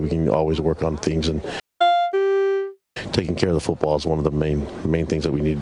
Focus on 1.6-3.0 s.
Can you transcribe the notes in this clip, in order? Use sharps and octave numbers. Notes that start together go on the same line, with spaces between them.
F5
G4